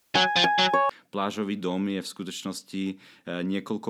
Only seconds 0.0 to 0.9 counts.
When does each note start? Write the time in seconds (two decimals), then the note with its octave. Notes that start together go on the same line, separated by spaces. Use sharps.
0.15 F#3 G#5
0.36 F3
0.44 G#5
0.59 F#3
0.73 C#5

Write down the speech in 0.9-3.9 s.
plážový dom je v skutočnosti eh, niekoľko